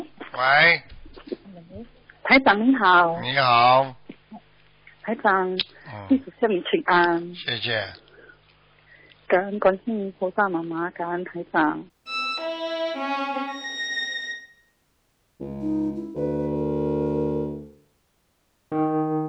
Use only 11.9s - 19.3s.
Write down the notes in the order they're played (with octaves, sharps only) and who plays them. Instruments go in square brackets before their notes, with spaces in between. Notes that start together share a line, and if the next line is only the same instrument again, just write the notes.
[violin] E6
E4
C#4
A#6
[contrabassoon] C#2
[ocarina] D#4
E4
[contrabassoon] D2 [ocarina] B4
[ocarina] A#4
[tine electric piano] D#3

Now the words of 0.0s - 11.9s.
喂，台长你好，你好。台长，弟嗯，子向你请安，谢谢。感恩观世音菩萨妈妈，感恩台长。